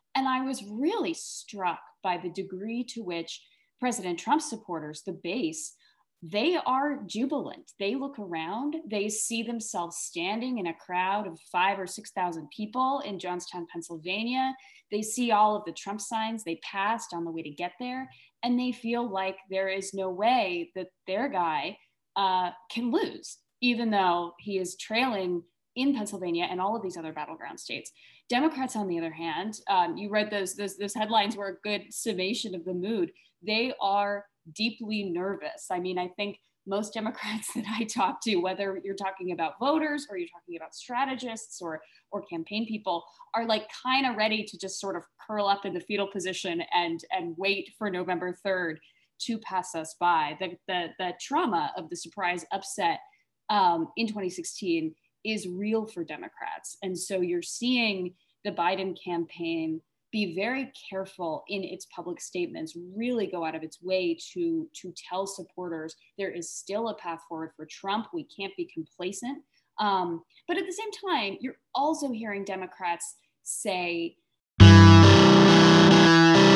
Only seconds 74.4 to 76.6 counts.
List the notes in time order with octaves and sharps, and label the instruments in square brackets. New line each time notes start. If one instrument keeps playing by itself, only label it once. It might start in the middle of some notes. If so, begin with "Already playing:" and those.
[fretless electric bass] G2 [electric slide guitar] E3
[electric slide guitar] G3
E3
E3
G3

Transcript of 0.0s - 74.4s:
and I was really struck by the degree to which President Trump supporters, the base, they are jubilant. They look around, they see themselves standing in a crowd of five or 6,000 people in Johnstown, Pennsylvania. They see all of the Trump signs they passed on the way to get there, and they feel like there is no way that their guy uh, can lose, even though he is trailing in Pennsylvania and all of these other battleground states. Democrats, on the other hand, um, you read those, those those headlines were a good summation of the mood. They are deeply nervous. I mean, I think most Democrats that I talk to, whether you're talking about voters or you're talking about strategists or or campaign people, are like kind of ready to just sort of curl up in the fetal position and and wait for November 3rd to pass us by. The the, the trauma of the surprise upset um, in 2016 is real for Democrats, and so you're seeing the Biden campaign be very careful in its public statements really go out of its way to to tell supporters there is still a path forward for trump. We can't be complacent. Um, but at the same time you're also hearing democrats say